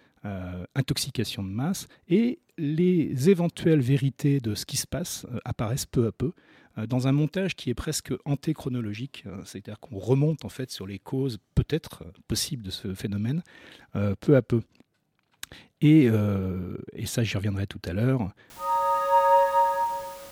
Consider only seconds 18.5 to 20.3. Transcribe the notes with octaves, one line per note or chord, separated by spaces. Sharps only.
C#5 A#5 D#6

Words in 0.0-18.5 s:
euh, intoxication de masse et les éventuelles vérités de ce qui se passe apparaissent peu à peu dans un montage qui est presque antéchronologique, c'est-à-dire qu'on remonte en fait sur les causes peut-être possibles de ce phénomène peu à peu. Euh, et, ça, j'y reviendrai tout à l'heure.